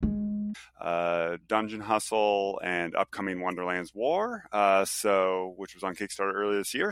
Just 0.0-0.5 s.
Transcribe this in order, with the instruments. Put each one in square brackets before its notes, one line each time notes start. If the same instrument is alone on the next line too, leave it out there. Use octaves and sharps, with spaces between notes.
[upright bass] G#3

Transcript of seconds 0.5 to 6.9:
uh, Dungeon Hustle, and upcoming Wonderlands War. Uh, so, which was on Kickstarter earlier this year.